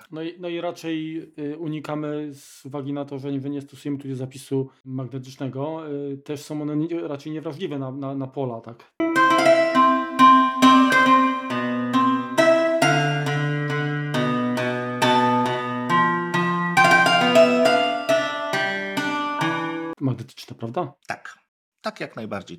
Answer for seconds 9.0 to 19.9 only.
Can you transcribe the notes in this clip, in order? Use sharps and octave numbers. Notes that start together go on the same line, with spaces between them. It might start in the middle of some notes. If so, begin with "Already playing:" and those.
Already playing: E4
C5
E4
F5
E5
C4
C4
C4 D5
C5
C4
B2
C4
E4 E5
D3 F5
D3
D3
B2
B2
B2 A5
B2
F3
F3
F3 G5
F5
G5
F5
B3
E5
D4 F5
D4 E5
G3
D4
E3